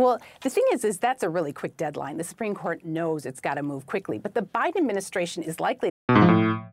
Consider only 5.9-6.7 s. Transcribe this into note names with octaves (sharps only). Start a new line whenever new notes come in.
B2
G#2
F3
A2